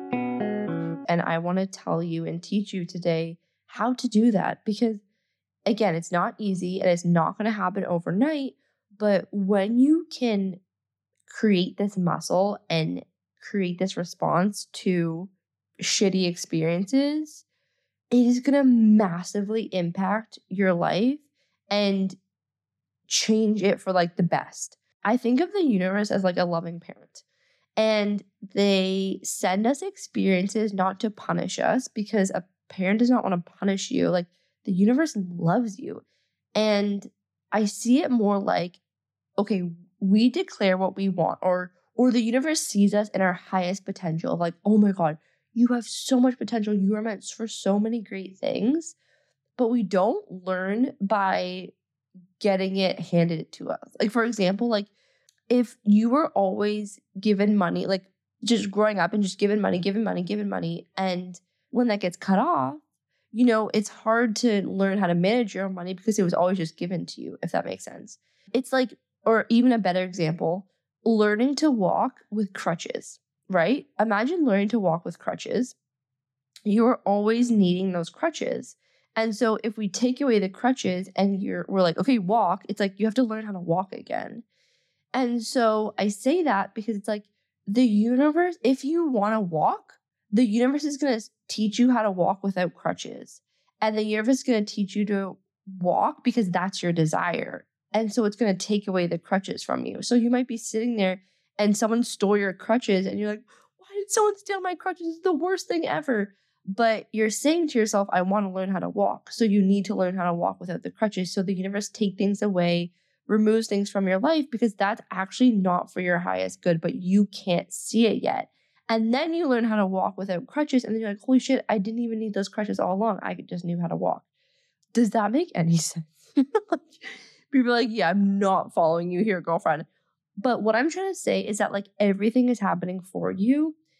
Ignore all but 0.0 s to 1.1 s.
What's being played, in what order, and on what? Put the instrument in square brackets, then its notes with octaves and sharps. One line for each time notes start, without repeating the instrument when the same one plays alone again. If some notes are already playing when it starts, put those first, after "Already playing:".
Already playing: [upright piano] C#4 F#4
[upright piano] B2 [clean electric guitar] B3
[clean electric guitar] G#3 [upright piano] F#4
[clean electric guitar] E3 [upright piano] C#4